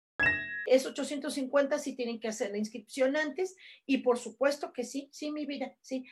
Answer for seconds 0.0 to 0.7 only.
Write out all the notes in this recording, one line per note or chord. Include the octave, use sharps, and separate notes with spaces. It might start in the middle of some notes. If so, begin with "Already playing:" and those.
G#6 A#6 E7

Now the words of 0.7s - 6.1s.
Es 850 si tienen que hacer la inscripción antes. Y por supuesto que sí, sí, mi vida, sí.